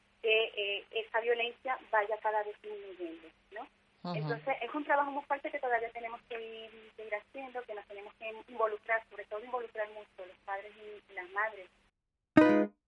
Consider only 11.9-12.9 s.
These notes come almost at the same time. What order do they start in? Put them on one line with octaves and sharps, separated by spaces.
D#4 B4 F4 G#3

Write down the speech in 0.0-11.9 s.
que eh, esa violencia vaya cada vez disminuyendo, ¿no? Entonces, es un trabajo muy fuerte que todavía tenemos que ir, haciendo, que nos tenemos que involucrar, sobre todo involucrar mucho los padres y, las madres